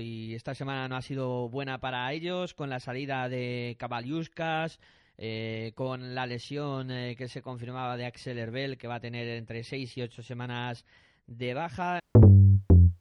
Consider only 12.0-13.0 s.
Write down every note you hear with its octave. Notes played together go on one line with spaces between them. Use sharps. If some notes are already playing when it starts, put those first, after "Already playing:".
A2
G2
F2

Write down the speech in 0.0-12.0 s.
Y esta semana no ha sido buena para ellos, con la salida de Cabaliuskas, eh, con la lesión eh, que se confirmaba de Axel Herbel, que va a tener entre seis y ocho semanas de baja.